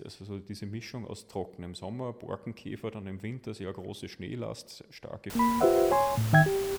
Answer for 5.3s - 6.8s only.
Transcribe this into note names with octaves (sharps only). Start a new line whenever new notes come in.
A#3 B5
F4 G4 B4 C5 E5 F#5
C#5 G#5 C6
A2
D#3 E5 G5 G#6
G4